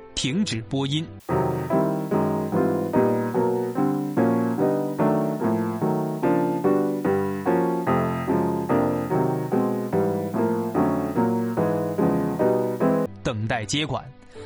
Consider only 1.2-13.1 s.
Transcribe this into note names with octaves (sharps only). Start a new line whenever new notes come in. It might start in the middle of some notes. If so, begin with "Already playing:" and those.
F2 C3 D#3 F#3
D#3 G3 C4 E4
F#2 D#3 G#3
G#2 E3 G3 C4 F4
A#2 G3 B3 D#4
B2 F#3 A#3
D3 G3 C4
A#2 F3 A#3 C#4 F#4
D3 G3 B3 D#4
D#3 F#3 A3 D4
A2 F3 A#3
D#3 F#3 A3
C#3 F3 A#3 D4
D3 G3 B3 D4 F#4
G2 D3 G3
F3 A#3 C#4 F#4
F2 C3 F3 A3
F#2 C#3 F3 G#3
F2 C3 F3 A#3 D4
C3 D#3 F#3
B2 G#3 C4
G#2 E3 G3
A2 F3 A#3
F2 D3 F#3 A3 C#4
A#2 F#3 A#3
G#2 E3 G#3
E2 C#3 F3 G#3
B2 G3 B3 D#4
E3 G#3 C4 E4